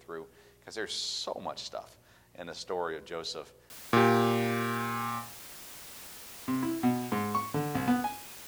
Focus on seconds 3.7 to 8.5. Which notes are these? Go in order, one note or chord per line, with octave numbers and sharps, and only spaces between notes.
A#2 G4
C3
E4
B2
G#2
C#6
D3
C2
B3
G#5